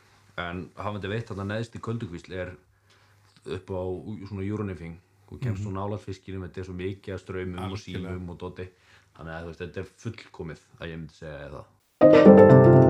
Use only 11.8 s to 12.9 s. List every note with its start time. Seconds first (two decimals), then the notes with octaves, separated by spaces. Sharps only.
12.01 D#3 C5 D#5
12.13 A#4 D5
12.25 G3 A4 C5
12.37 A4 C5
12.49 C3 G4
12.65 F4
12.73 C3